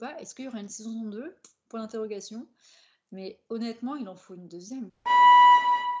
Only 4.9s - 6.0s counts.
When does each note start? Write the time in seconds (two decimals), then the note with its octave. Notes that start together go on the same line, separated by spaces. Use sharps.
5.07 B5